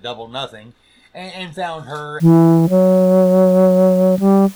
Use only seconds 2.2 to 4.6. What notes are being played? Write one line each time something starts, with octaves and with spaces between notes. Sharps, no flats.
E3
F#3
G3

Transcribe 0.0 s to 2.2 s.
double nothing, and, and found her